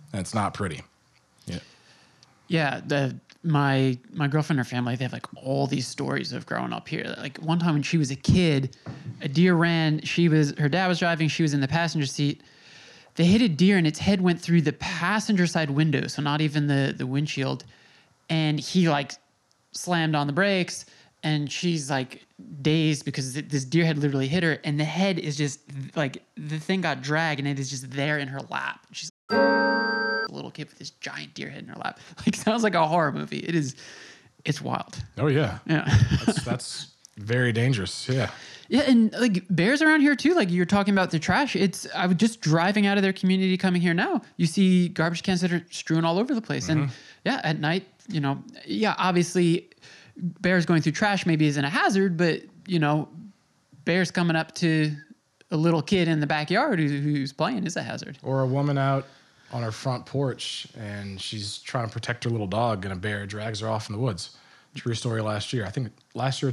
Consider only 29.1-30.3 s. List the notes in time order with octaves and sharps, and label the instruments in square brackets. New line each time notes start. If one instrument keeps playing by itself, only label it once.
[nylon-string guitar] G#3 A#3 C#4 [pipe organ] A4 G6